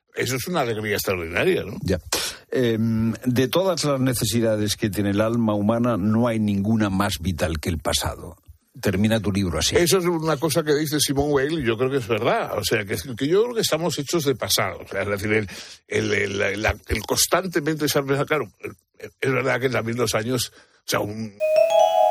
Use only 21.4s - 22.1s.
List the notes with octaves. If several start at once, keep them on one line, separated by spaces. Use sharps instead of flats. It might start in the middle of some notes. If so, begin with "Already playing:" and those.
Already playing: D#5
E5
G#5
F#5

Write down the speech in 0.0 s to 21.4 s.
eso es una alegría extraordinaria, ¿no? Ya. Em, de todas las necesidades que tiene el alma humana, no hay ninguna más vital que el pasado. Termina tu libro así. Eso es una cosa que dice Simón Weil y yo creo que es verdad. O sea, que, que, yo creo que estamos hechos de pasado. O sea, es decir, el, el, el, constantemente claro, es verdad que también los años, o sea,